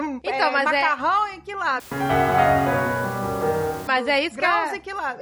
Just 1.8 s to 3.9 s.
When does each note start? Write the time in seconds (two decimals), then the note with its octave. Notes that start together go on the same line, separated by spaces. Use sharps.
1.91 C#3
2.00 G5
2.09 F#2 E5 F#5
2.29 C#3 F#5
2.38 D#5 F5
2.48 F#2
2.66 B2 B4 C#5
2.85 B2
3.03 G3
3.23 F#2
3.41 D#3
3.60 F#2